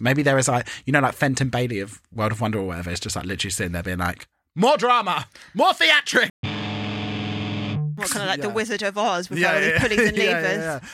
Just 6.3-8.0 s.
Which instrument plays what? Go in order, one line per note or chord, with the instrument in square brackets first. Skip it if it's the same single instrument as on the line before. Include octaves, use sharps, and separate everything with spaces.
[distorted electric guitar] G#2 D3